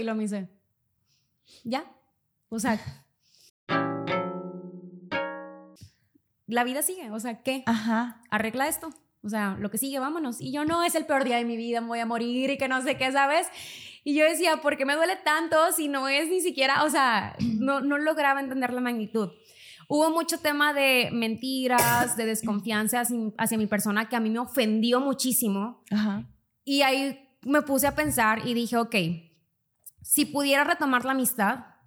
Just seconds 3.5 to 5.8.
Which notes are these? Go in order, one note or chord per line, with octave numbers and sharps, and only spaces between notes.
A#2 E3 G3 C#4 E4 G4
F3 F#3 A4
D#4 A#4 C#5 G#5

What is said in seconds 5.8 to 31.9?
la vida sigue, o sea, ¿qué? Ajá. Arregla esto. O sea, lo que sigue, vámonos. Y yo, no, es el peor día de mi vida, me voy a morir y que no sé qué, ¿sabes? Y yo decía, ¿por qué me duele tanto si no es ni siquiera, o sea, no, no lograba entender la magnitud. Hubo mucho tema de mentiras, de desconfianza hacia, mi persona que a mí me ofendió muchísimo. Y ahí me puse a pensar y dije, ok, si pudiera retomar la amistad,